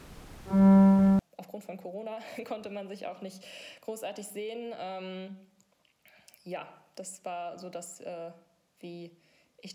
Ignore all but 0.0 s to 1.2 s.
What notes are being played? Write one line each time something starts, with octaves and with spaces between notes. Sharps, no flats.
G3